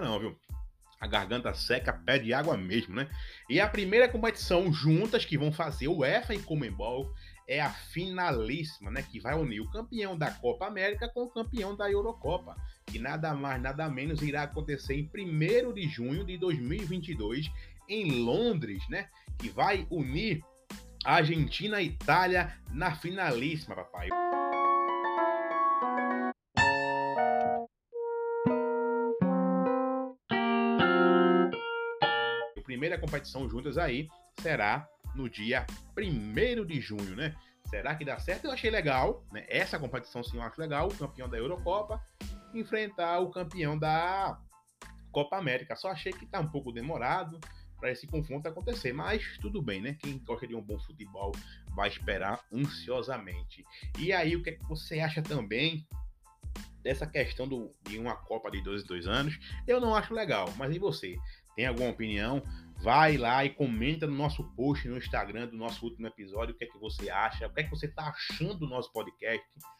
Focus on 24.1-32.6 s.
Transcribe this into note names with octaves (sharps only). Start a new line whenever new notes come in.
F4
C#4
C#6
C#6
B5
A5
E4
C#6
B3
C#5
F#4
C#3 A5 A#5 A6
A#3 D#5 F#5
A#4
B3 D#5
F#3 C4
B4
A#3 G4
F#3 C4 F4 F6
A#4
A#4 D5 G#5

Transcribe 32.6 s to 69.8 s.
O primeira competição juntas aí será no dia 1 de junho, né? Será que dá certo? Eu achei legal, né? Essa competição sim eu acho legal. O campeão da Eurocopa enfrentar o campeão da Copa América. Só achei que tá um pouco demorado para esse confronto acontecer, mas tudo bem, né? Quem gosta de um bom futebol vai esperar ansiosamente. E aí, o que, é que você acha também dessa questão do, de uma Copa de 12 dois anos, eu não acho legal. Mas e você? Tem alguma opinião? Vai lá e comenta no nosso post no Instagram do nosso último episódio o que é que você acha, o que é que você está achando do nosso podcast.